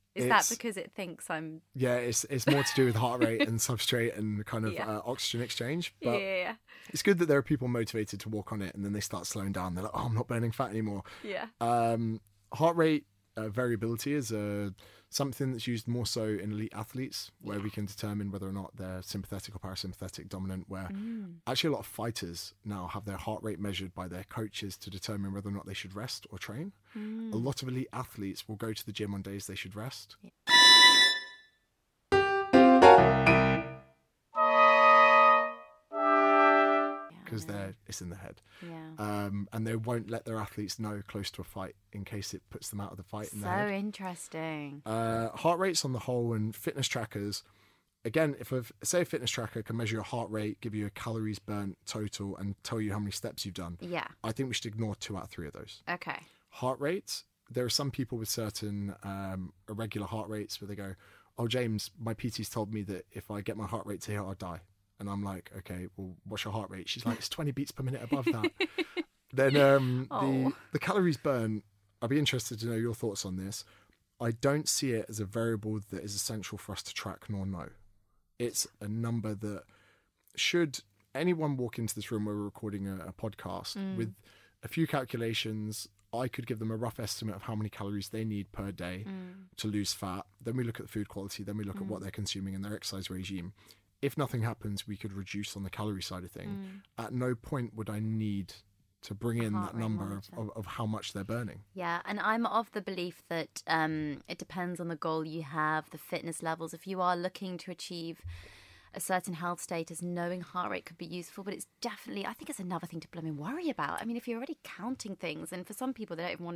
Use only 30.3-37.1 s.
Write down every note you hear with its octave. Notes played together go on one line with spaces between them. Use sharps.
B5 A6 B6
G4
C4 F4 G4
F#4 A#4 C#5 F5 G#5 A5
C2
C2 D7 D#7
A#3 C#5 D#5 A5 B5 D#6
D4 G4 E5